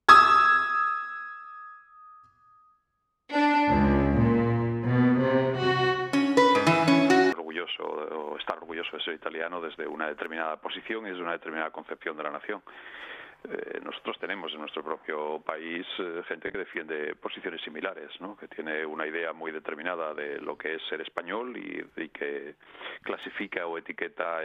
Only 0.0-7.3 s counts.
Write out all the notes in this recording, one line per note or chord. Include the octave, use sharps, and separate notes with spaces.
D#6 E6 G#6
D4
C#2
A#2
B2
C3
F#4
C#4
B4
G#2
E3
C#4
F#4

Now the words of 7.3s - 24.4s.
orgulloso o estar orgulloso de ser italiano desde una determinada posición y desde una determinada concepción de la nación. Eh, nosotros tenemos en nuestro propio país eh, gente que defiende posiciones similares, ¿no? que tiene una idea muy determinada de lo que es ser español y, que clasifica o etiqueta